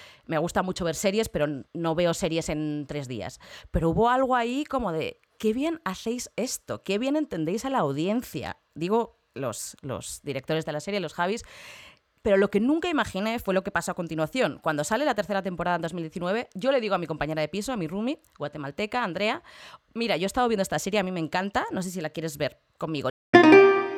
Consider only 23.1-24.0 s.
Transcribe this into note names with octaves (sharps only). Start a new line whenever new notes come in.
F4
D#4
G4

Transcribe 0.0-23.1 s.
Me gusta mucho ver series, pero no veo series en tres días. Pero hubo algo ahí como de, qué bien hacéis esto, qué bien entendéis a la audiencia. Digo, los, los directores de la serie, los Javis, pero lo que nunca imaginé fue lo que pasó a continuación. Cuando sale la tercera temporada en 2019, yo le digo a mi compañera de piso, a mi roomie, guatemalteca, Andrea, mira, yo he estado viendo esta serie, a mí me encanta, no sé si la quieres ver conmigo.